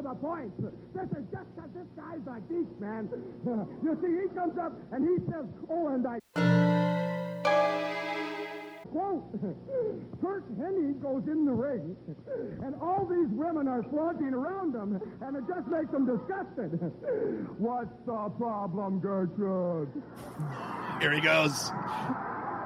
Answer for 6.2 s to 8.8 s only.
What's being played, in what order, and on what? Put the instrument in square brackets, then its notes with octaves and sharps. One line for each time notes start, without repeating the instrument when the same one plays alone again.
[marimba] B2 F3 [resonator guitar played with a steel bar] D4 A#4 [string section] C5 B5
[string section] D#4 E4 G#4 [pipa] D5 G#5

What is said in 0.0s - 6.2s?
the point. This is just because this guy's a geek, man. You see, he comes up and he says, oh, and I